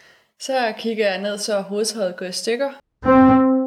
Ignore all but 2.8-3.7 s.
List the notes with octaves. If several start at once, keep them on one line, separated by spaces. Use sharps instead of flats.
C4